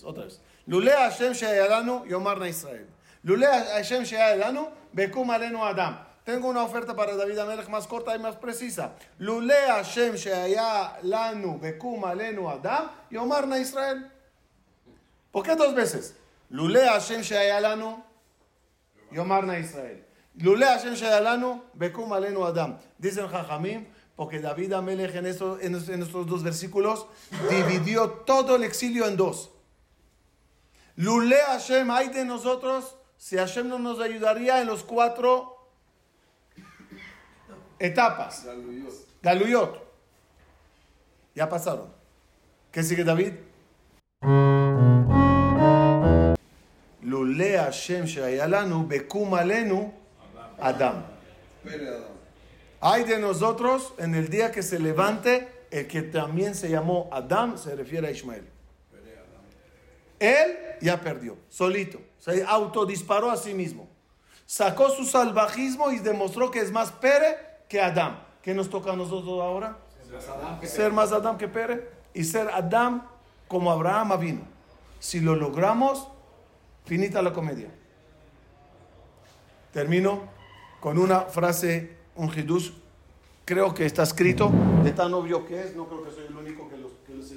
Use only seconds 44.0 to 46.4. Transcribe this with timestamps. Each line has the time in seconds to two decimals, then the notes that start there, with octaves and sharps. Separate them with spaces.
44.25 C#3
44.75 B2
45.08 F1 C#4
45.58 D3 D#4
46.01 E2 E3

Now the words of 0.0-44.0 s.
Otra vez. Lule Hashem Shayalanu. Yomarna Israel. Lule Hashem Shayalanu. Bekum Alenu Adam. Tengo una oferta para David Amelech más corta y más precisa. Lule Hashem Sheaya Lanu Bekum Alenu Adam Yomarna Israel. ¿Por qué dos veces? Lule Hashem Sheaya Lanu Yomarna Israel. Lule Hashem Sheaya Lanu Bekum Alenu Adam. Dicen Jajamim, porque David Amelech en estos, en estos dos versículos dividió todo el exilio en dos. Lule Hashem, hay de nosotros, si Hashem no nos ayudaría en los cuatro etapas. Galuyot. Ya pasaron. ¿Qué sigue David?